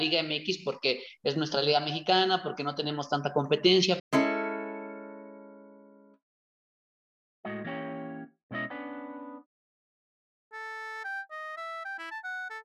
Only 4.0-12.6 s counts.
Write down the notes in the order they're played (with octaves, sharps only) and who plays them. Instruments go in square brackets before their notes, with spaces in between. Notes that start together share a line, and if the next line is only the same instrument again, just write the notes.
[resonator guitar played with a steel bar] G#3 C#4 E4 A4
[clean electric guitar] A2 G#3 F#4 D#5
E3 A#3 C#4 G4 C#5
B2 G#3 C#4 E4 D#5
B3 C#4 D4 B4
[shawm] A4
G5
D#5
E5
G5
E4
A5
F#5
A4